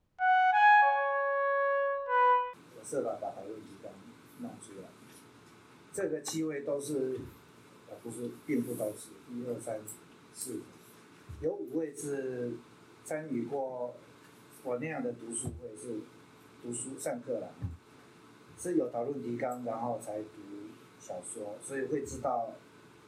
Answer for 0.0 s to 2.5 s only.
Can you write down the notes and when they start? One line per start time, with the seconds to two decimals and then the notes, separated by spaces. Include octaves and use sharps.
0.21 F#5
0.53 G#5
0.83 C#5
2.08 B4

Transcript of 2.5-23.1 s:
我设法把讨论提纲弄出来。这个七位都是，呃，不是，并不都是，一二三四，有五位是参与过我那样的读书会是。读书上课了，是有讨论提纲，然后才读小说，所以会知道